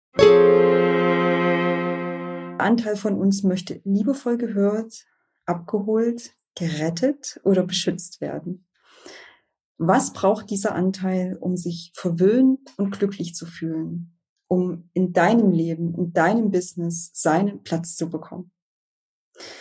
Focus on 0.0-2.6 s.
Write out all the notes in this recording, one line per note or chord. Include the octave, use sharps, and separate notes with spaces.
F3 C4 G#4 A4 C#5